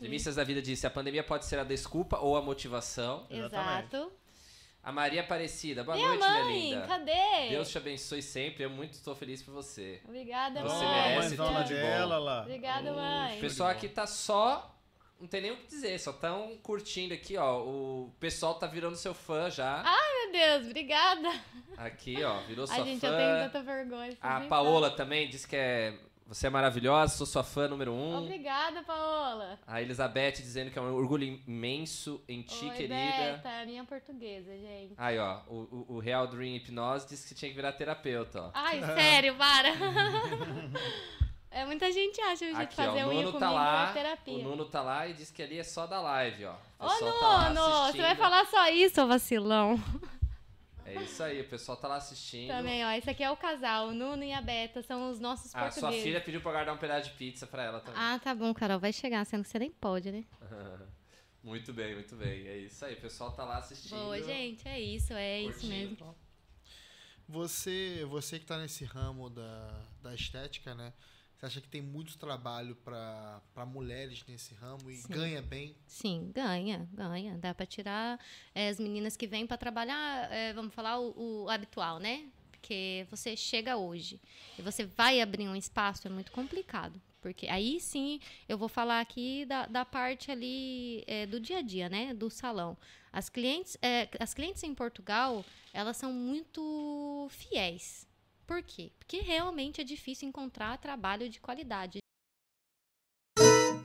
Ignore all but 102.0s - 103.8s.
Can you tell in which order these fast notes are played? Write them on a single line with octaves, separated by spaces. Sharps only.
A4 D#4 B4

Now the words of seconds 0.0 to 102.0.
Primícias da vida disse: a pandemia pode ser a desculpa ou a motivação. Exatamente. Exato. A Maria Aparecida, boa Minha noite, minha mãe, linda. cadê? Deus te abençoe sempre, eu muito estou feliz por você. Obrigada, Você mãe. merece mãezona tudo de bom. dela lá. Obrigada, mãe. O pessoal aqui tá só. Não tem nem o que dizer, só tão curtindo aqui, ó. O pessoal tá virando seu fã já. Ai, meu Deus, obrigada. Aqui, ó, virou sua Ai, gente, fã. eu tenho tanta vergonha. A Paola também disse que é. Você é maravilhosa, sou sua fã número um. Obrigada, Paola. A Elizabeth dizendo que é um orgulho imenso em ti, Oi, querida. Beta, é minha portuguesa, gente. Aí, ó, o, o, o Real Dream Hipnose disse que tinha que virar terapeuta, ó. Ai, sério, para. é, muita gente acha o jeito de Aqui, ó, fazer o unha comigo tá lá. é terapia. O Nuno tá lá e disse que ali é só da live, ó. O Ô, tá Nuno, você assistindo. vai falar só isso, ô vacilão. É isso aí, o pessoal tá lá assistindo. Também, ó, esse aqui é o casal, o Nuno e a Beta, são os nossos Ah, portugueses. sua filha pediu pra guardar um pedaço de pizza pra ela também. Ah, tá bom, Carol, vai chegar, sendo que você nem pode, né? Muito bem, muito bem. É isso aí, o pessoal tá lá assistindo. Boa, gente, é isso, é isso Curtindo. mesmo. Você, você que tá nesse ramo da, da estética, né? Você acha que tem muito trabalho para mulheres nesse ramo e Sim. ganha bem? Sim, ganha, ganha. Dá pra tirar é, as meninas que vêm pra trabalhar, é, vamos falar o, o habitual, né? Porque você chega hoje e você vai abrir um espaço, é muito complicado. Porque aí sim eu vou falar aqui da, da parte ali é, do dia a dia, né? Do salão. As clientes, é, as clientes em Portugal, elas são muito fiéis. Por quê? Porque realmente é difícil encontrar trabalho de qualidade.